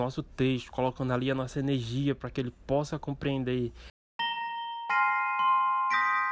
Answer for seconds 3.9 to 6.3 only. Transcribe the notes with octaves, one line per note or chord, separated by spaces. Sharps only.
A#5 A#6 G7
G#5 C6 F6 A#6 C7 D#7
C6
D#6 G6 A#6 B6 D7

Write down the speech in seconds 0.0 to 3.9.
nosso texto, colocando ali a nossa energia para que ele possa compreender